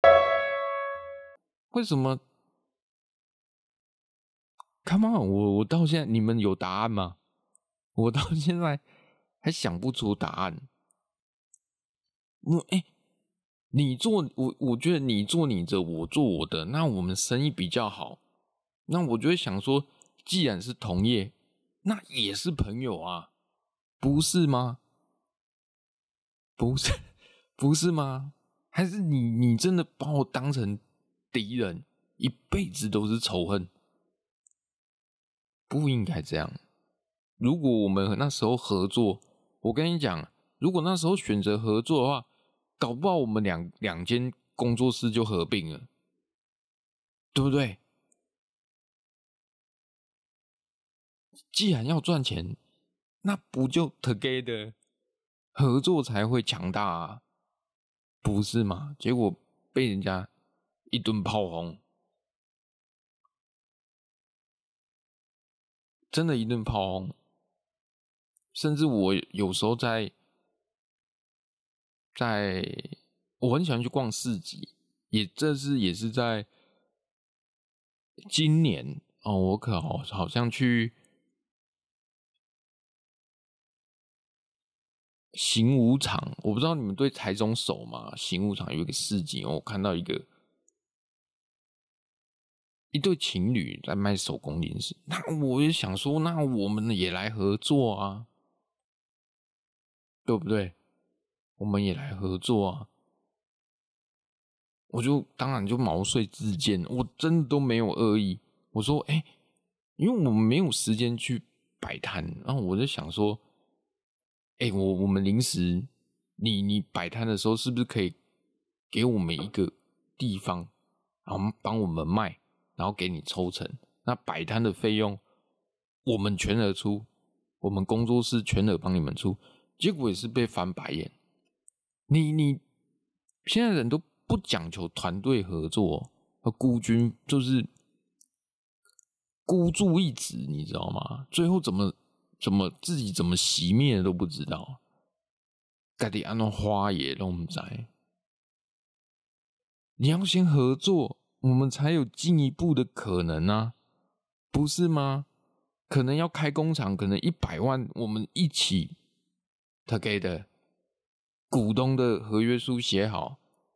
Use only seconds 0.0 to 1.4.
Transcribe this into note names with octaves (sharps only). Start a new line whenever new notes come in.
C#5 E5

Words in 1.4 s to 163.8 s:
为什么？Come on！我我到现在，你们有答案吗？我到现在还想不出答案。我哎。你做我，我觉得你做你的，我做我的，那我们生意比较好。那我就会想说，既然是同业，那也是朋友啊，不是吗？不是，不是吗？还是你，你真的把我当成敌人，一辈子都是仇恨？不应该这样。如果我们那时候合作，我跟你讲，如果那时候选择合作的话。搞不好我们两两间工作室就合并了，对不对？既然要赚钱，那不就 together 合作才会强大啊，不是吗？结果被人家一顿炮轰，真的，一顿炮轰，甚至我有时候在。在，我很喜欢去逛市集，也这是也是在今年哦，我可好好像去行武场，我不知道你们对台中熟吗？行武场有一个市集，我看到一个一对情侣在卖手工零食，那我也想说，那我们也来合作啊，对不对？我们也来合作啊！我就当然就毛遂自荐，我真的都没有恶意。我说，哎，因为我们没有时间去摆摊，然后我就想说，哎，我我们临时，你你摆摊的时候，是不是可以给我们一个地方，然后帮我们卖，然后给你抽成？那摆摊的费用我们全额出，我们工作室全额帮你们出。结果也是被翻白眼。你你现在人都不讲求团队合作，和孤军就是孤注一掷，你知道吗？最后怎么怎么自己怎么熄灭都不知道，该得按照花也弄不在。你要先合作，我们才有进一步的可能啊，不是吗？可能要开工厂，可能一百万，我们一起他给的。股东的合约书写好，